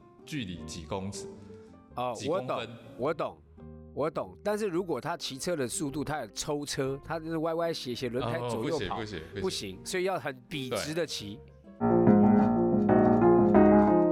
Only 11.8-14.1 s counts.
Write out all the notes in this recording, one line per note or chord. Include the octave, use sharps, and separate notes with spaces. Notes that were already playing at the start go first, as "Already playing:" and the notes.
Already playing: A#1
F3
G#2
A#1
A#1
F3
G#2
A#1 D#4 F#4
A#1
F3 F4 G#4
G#2
C#2 D#4 F#4
G#3
F3 D#4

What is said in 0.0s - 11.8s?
距离几公尺？哦，我懂，我懂。我懂，但是如果他骑车的速度，他有抽车，他就是歪歪斜斜轮胎左右跑，不行不行，所以要很笔直的骑，